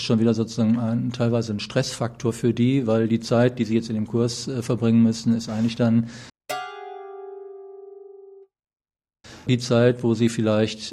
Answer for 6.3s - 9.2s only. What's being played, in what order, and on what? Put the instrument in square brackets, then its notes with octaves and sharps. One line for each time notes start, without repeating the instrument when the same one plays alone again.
[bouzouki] G4 G#4 F5 F#5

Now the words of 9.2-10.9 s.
die Zeit, wo sie vielleicht